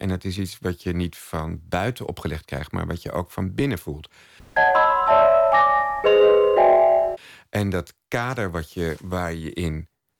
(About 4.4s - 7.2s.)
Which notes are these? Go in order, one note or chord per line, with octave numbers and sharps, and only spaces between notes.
C#5 D#5 F#5 A5 G#6
B5 C6 E6
C#5 D5 E5 A5 E6
G#5 D6 A#6
G#4 B4 C5 D#5 C6 F7
F#4 D5 E5 G5 G#5